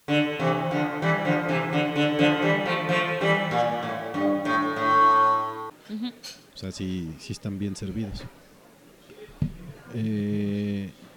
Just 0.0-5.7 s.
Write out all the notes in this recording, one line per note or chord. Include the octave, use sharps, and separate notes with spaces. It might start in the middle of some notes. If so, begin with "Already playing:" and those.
D3
C3 E3
D3 F3
E3 G3
D3 F3
C3 E3
D3
D3
D3 F3
E3 G3
F3 A3
F3 A3
E3 G3
A#2
A2
G2
A2
A2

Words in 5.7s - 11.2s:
Ujú. O sea, sí, sí están bien servidos. Eh,